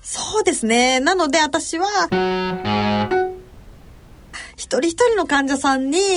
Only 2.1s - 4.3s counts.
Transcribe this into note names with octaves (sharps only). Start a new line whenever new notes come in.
F#3 F#4
G#2
F#4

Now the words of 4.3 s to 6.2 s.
一人一人の患者さんに、